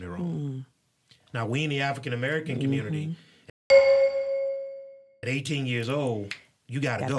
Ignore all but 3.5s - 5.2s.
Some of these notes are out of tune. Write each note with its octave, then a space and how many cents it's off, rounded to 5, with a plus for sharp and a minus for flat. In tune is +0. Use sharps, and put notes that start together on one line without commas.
C#5 -30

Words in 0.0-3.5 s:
their own. Mm. Now, we in the African American community, mm-hmm.